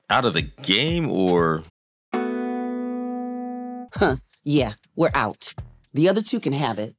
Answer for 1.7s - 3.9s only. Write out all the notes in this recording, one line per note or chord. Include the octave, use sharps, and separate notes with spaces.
A3 B3 F#4